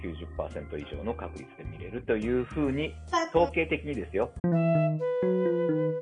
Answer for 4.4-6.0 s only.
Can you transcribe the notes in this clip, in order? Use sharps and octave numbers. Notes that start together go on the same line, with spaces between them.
F3
E3 E5
D#3
B4
F#3
F3
D#3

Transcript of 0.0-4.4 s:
90%以上の確率で見れるというふうに、統計的にですよ。